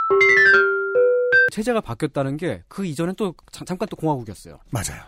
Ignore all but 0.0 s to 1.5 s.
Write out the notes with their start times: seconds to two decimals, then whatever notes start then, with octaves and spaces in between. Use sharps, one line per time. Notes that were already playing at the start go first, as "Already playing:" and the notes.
Already playing: E6
0.10 G4
0.21 C7
0.29 B6
0.37 A6
0.45 G6
0.53 G4 F6
0.95 B4
1.32 G6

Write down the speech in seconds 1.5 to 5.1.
체제가 바뀌었다는 게그 이전엔 또 잠, 잠깐 또 공화국이었어요. 맞아요.